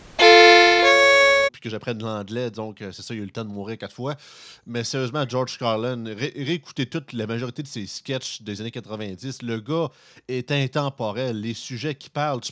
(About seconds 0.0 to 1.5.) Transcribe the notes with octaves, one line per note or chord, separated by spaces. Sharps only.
F4 A4
C#5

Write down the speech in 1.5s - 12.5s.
puis que j'apprenne l'anglais, donc c'est ça, il a eu le temps de mourir quatre fois. Mais sérieusement, George Carlin, réécoutez toute la majorité de ses sketchs des années 90. Le gars est intemporel. Les sujets qu'il parle, tu